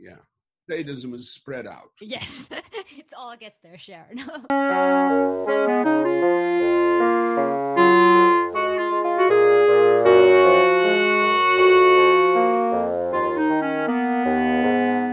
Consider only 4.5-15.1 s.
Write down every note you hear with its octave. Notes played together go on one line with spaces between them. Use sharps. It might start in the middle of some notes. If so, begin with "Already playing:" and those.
Already playing: C#4
F#3
F#2
G#3 C#4
B3
C#3 D#4
F4
F3
F2
A#3
C#3
F#3 F4
F2
G#3 F#4
F4
G#3
F4
F#4
A#2 G#4
A#2
F#2 F#4
F3
G#3
F#2
F2
F3
A#3
F2
D#2 F4
D#4
D#3
C#4
A#3 B3
D#2
G#2